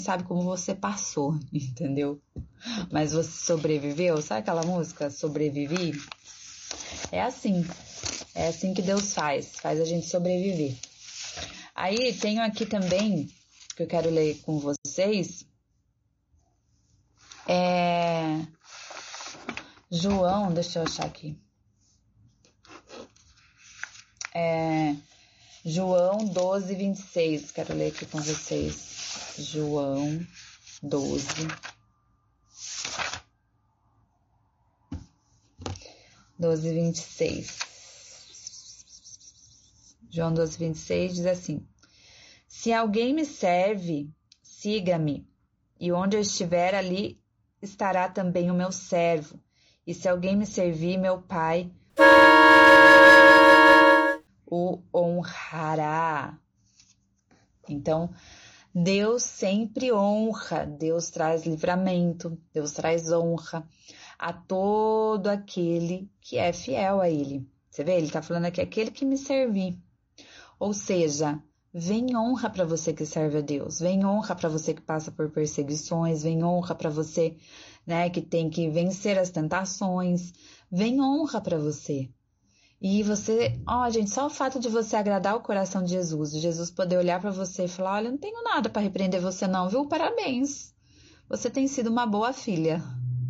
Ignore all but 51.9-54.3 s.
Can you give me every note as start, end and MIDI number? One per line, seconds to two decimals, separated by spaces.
51.99 54.11 63
51.99 54.11 64
51.99 54.11 70
51.99 54.11 73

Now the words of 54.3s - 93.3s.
o honrará. Então, Deus sempre honra, Deus traz livramento, Deus traz honra a todo aquele que é fiel a Ele. Você vê, ele está falando aqui, aquele que me servir. Ou seja, Vem honra para você que serve a Deus, vem honra para você que passa por perseguições, vem honra para você, né, que tem que vencer as tentações, vem honra para você. E você, ó, gente, só o fato de você agradar o coração de Jesus, de Jesus poder olhar para você e falar: "Olha, não tenho nada para repreender você não, viu? Parabéns. Você tem sido uma boa filha."